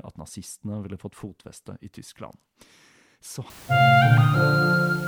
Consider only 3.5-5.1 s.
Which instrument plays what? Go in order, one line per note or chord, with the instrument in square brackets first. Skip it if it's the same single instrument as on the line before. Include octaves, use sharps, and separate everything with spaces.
[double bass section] A2 C3 [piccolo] F5
[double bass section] A#2 D3 [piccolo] G5
[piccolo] D#6
[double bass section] D3 F3 [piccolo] F6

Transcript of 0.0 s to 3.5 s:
at nazistene ville fått fotfeste i Tyskland. Så